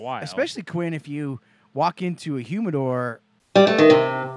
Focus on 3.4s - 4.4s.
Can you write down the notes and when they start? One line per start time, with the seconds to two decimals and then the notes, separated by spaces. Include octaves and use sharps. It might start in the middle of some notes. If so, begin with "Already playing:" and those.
3.56 G3
3.67 A3
3.78 D#3
3.90 C3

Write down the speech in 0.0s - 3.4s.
while. Especially Quinn, if you walk into a humidor